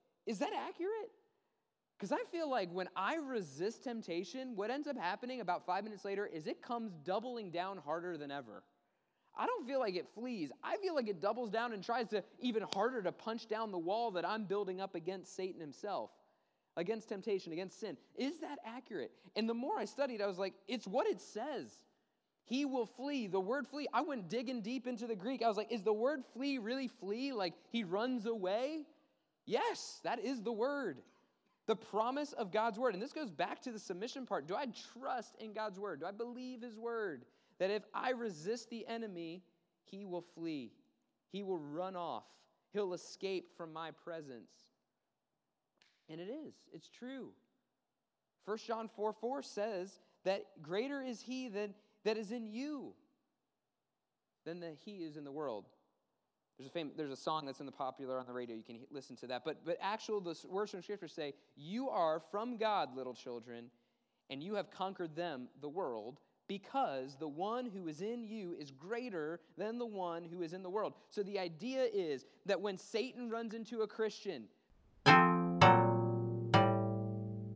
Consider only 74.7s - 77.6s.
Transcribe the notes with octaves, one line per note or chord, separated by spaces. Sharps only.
F3 C4 A4 G5 G#5
A#2 F#3 G3 A4
A2 G3